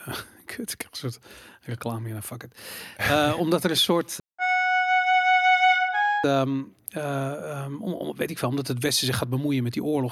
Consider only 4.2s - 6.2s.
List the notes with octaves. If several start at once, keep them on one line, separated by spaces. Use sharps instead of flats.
F#5
G#5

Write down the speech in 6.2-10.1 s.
eh, om, weet ik wel, omdat het Westen zich gaat bemoeien met die oorlog.